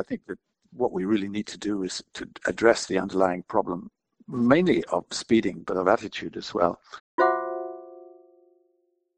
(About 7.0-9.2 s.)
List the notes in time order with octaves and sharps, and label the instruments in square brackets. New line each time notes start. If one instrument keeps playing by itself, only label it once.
[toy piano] F4 F#4 C5 E5 F#5 D6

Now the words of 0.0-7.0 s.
I think that what we really need to do is to address the underlying problem mainly of speeding, but of attitude as well.